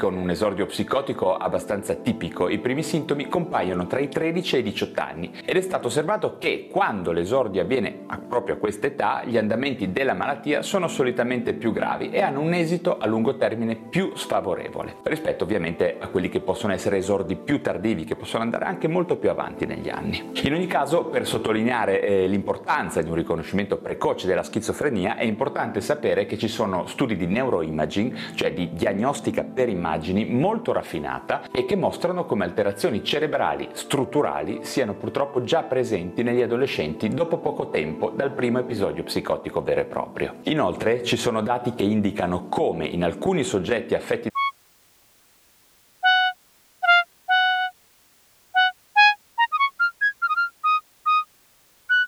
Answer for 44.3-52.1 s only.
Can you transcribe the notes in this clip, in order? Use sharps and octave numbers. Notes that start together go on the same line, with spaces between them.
C#6
F#5
F#5
F5
F#5
F#5
G#5
A#5
D#6
C#6
F6
G#6
F6
D#6
F6
D#6
D#6
F#6